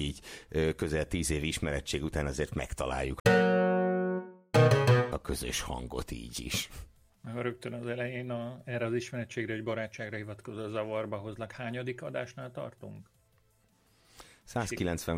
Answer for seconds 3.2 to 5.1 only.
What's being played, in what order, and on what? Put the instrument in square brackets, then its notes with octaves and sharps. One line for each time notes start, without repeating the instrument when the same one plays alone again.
[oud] F#3 A#3
B2 D#3
C#3
B2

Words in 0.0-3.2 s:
így közel tíz év ismerettség után azért megtaláljuk